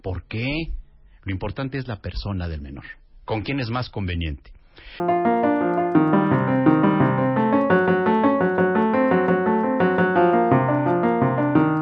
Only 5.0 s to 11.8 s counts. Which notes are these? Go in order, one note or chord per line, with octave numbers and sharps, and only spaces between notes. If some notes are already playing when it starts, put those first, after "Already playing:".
Already playing: F3
F4
A#3
D4
F3
F4
D#3
G3
C3
C4
D#3
G3
C3
C4
A3
C#4
F#3
F#3
A3
C#4
F#3
F#3
A3
C4
F#3
F#3
A3
C4
F#3
F#3
F3
A#3
C3
D4
F3
A#3
C3
D4
D#3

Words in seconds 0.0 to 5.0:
¿Por qué? Lo importante es la persona del menor. ¿Con quién es más conveniente?